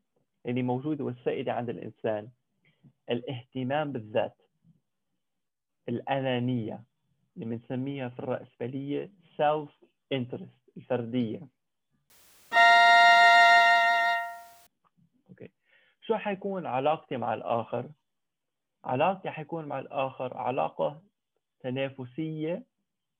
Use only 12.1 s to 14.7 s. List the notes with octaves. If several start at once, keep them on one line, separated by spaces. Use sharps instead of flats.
F5 A#5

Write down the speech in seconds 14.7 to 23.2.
أوكي. شو حيكون علاقتي مع الآخر؟ علاقتي حيكون مع الآخر علاقة تنافسية